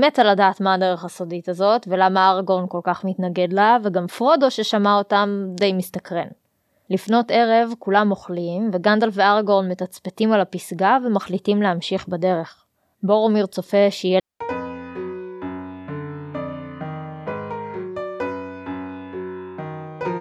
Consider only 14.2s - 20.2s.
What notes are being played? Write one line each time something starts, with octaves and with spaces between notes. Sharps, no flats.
A#4
F2 B4
F#3
F#2
D3
F2 D5
D#3
G#2 B4
A#4
F#3
D5
F#2 B4
F#2
F#3
D#3
B4
F3 A#4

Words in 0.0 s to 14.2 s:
מתה לדעת מה הדרך הסודית הזאת, ולמה ארגורן כל כך מתנגד לה, וגם פרודו ששמע אותם די מסתקרן. לפנות ערב כולם אוכלים, וגנדלף וארגורן מתצפתים על הפסגה ומחליטים להמשיך בדרך. בורומיר צופה שיהיה